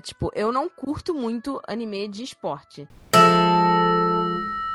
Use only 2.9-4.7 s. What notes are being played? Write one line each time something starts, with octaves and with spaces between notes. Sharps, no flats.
F3 G#3 A4 E5 E6 A#6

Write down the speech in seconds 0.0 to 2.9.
Tipo, eu não curto muito anime de esporte.